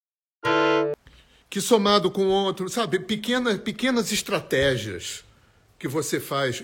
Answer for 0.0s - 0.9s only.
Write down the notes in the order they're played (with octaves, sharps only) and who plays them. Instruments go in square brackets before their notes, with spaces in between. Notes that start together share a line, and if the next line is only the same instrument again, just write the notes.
[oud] D3 [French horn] E4 [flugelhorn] A4 [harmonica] B4 C6 F6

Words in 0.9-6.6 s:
que somado com outro, sabe, pequenas, pequenas estratégias que você faz.